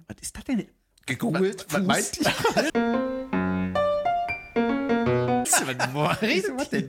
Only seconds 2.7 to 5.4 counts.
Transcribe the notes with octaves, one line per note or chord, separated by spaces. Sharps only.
A#3
C4
F#2
D5
F5
D7
A#3
C#4
A#3
B2
B3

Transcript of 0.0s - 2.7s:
Was ist das denn? Gegoogelt, Was, was meint die?